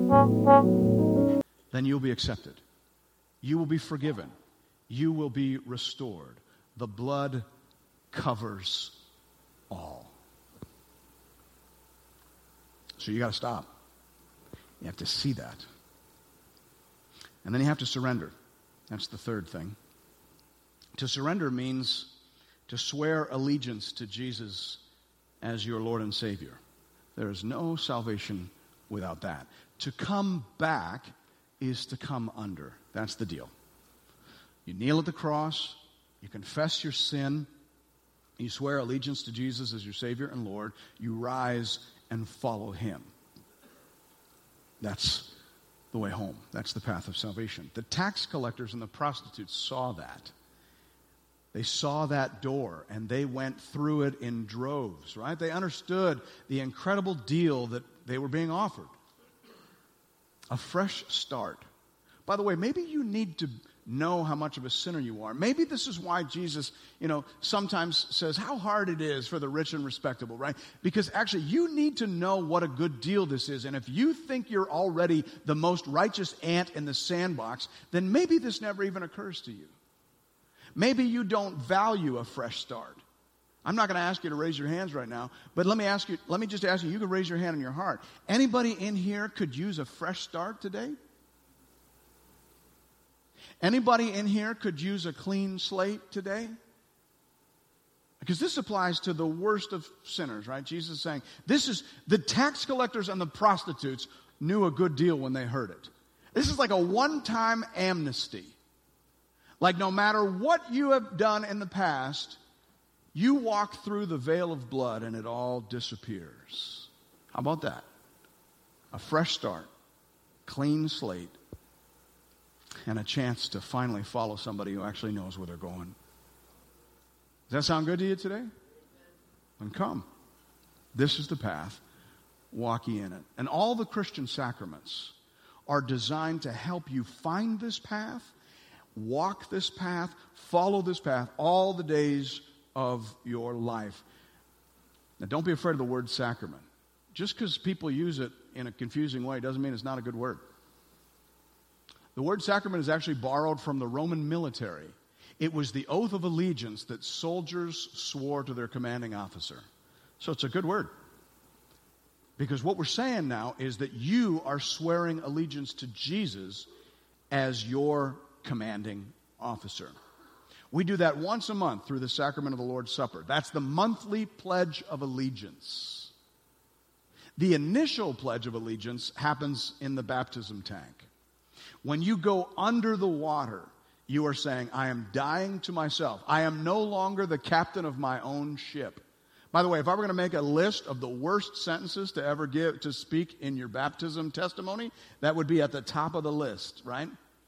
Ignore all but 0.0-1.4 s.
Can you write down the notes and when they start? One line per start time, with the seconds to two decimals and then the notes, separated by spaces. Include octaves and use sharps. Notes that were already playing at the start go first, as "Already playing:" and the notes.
Already playing: F#3 B3
0.11 A2 C#4
0.29 D#4
0.46 B3 C#4
0.63 F#3
0.81 A2
0.98 D#4
1.16 C#4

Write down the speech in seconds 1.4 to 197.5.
then you'll be accepted. You will be forgiven. You will be restored. The blood covers all. So you got to stop. You have to see that. And then you have to surrender. That's the third thing. To surrender means to swear allegiance to Jesus as your Lord and Savior. There is no salvation without that. To come back is to come under. That's the deal. You kneel at the cross, you confess your sin, you swear allegiance to Jesus as your Savior and Lord, you rise and follow Him. That's the way home. That's the path of salvation. The tax collectors and the prostitutes saw that. They saw that door and they went through it in droves, right? They understood the incredible deal that they were being offered a fresh start. By the way, maybe you need to know how much of a sinner you are. Maybe this is why Jesus, you know, sometimes says how hard it is for the rich and respectable, right? Because actually you need to know what a good deal this is. And if you think you're already the most righteous ant in the sandbox, then maybe this never even occurs to you. Maybe you don't value a fresh start. I'm not going to ask you to raise your hands right now, but let me ask you, let me just ask you, you can raise your hand in your heart. Anybody in here could use a fresh start today? Anybody in here could use a clean slate today? Because this applies to the worst of sinners, right? Jesus is saying, this is the tax collectors and the prostitutes knew a good deal when they heard it. This is like a one time amnesty. Like, no matter what you have done in the past, you walk through the veil of blood and it all disappears. How about that? A fresh start, clean slate, and a chance to finally follow somebody who actually knows where they're going. Does that sound good to you today? Then come. This is the path. Walk ye in it. And all the Christian sacraments are designed to help you find this path walk this path, follow this path all the days of your life. Now, don't be afraid of the word sacrament. Just because people use it in a confusing way doesn't mean it's not a good word. The word sacrament is actually borrowed from the Roman military. It was the oath of allegiance that soldiers swore to their commanding officer. So it's a good word. Because what we're saying now is that you are swearing allegiance to Jesus as your commanding officer. We do that once a month through the sacrament of the Lord's Supper. That's the monthly pledge of allegiance. The initial pledge of allegiance happens in the baptism tank. When you go under the water, you are saying, I am dying to myself. I am no longer the captain of my own ship. By the way, if I were going to make a list of the worst sentences to ever give, to speak in your baptism testimony, that would be at the top of the list, right?